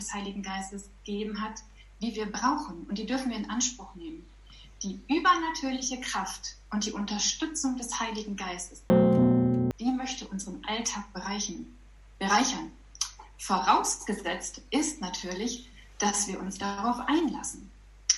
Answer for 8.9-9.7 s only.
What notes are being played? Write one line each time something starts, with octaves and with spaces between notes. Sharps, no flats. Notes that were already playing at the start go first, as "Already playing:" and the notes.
Already playing: B2 F#3 A3 C4
B2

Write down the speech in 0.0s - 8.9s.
des Heiligen Geistes gegeben hat, wie wir brauchen. Und die dürfen wir in Anspruch nehmen. Die übernatürliche Kraft und die Unterstützung des Heiligen Geistes,